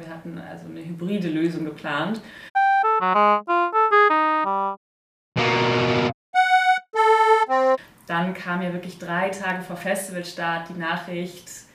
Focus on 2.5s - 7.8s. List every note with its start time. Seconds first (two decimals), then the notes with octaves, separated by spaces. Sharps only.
2.55 G5
2.84 A4
3.01 F#3
3.14 G#3
3.49 F4
3.74 A4
3.92 G#4
4.10 D#4
4.45 G3
5.37 B2 A#3
6.35 F#5
6.95 A4
7.49 C4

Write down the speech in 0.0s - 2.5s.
Wir hatten also eine hybride Lösung geplant.